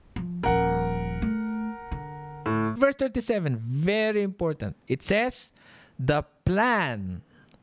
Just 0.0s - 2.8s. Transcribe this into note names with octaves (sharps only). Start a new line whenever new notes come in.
F3
D#1 F3 A#4 F#5
A3
D3
A2